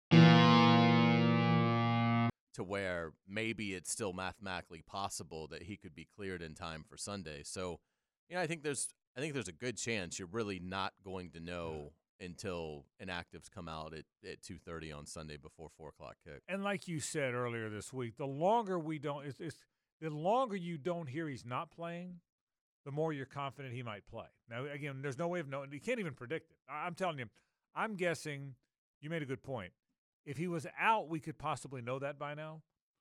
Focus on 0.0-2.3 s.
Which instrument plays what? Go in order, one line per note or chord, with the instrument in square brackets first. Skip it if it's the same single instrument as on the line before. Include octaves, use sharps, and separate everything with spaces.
[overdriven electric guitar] A#2 [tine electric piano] E3